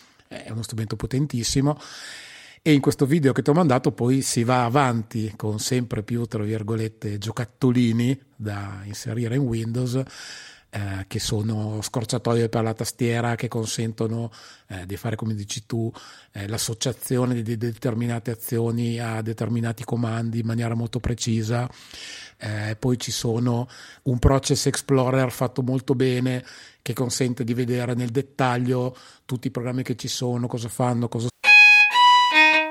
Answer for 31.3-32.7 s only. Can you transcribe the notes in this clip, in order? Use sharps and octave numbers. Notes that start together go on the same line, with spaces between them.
G#5
B5
D#4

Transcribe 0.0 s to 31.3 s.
È uno strumento potentissimo. E in questo video che ti ho mandato poi si va avanti con sempre più, tra virgolette, giocattolini da inserire in Windows eh, che sono scorciatoie per la tastiera che consentono eh, di fare, come dici tu, eh, l'associazione di determinate azioni a determinati comandi in maniera molto precisa. Eh, poi ci sono un Process Explorer fatto molto bene che consente di vedere nel dettaglio tutti i programmi che ci sono, cosa fanno, cosa